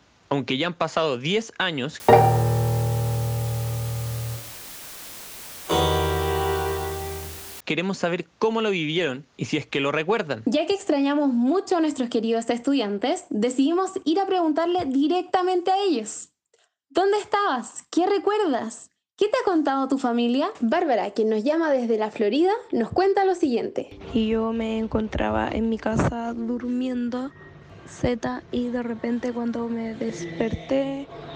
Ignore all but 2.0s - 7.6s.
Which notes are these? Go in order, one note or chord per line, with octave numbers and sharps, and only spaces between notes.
D#1 A#4 G5
E2 D#3 B3 E4 F#4 G4 A#4